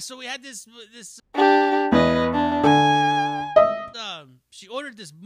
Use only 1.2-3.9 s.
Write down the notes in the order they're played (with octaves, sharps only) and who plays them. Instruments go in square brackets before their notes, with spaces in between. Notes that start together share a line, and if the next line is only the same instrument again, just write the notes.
[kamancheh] D4 G4
[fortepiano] E2 [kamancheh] B4 D#5
[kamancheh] D4
[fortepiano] D3 [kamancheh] G#5
[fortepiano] D#5 E5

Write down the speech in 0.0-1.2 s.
So we had this. This.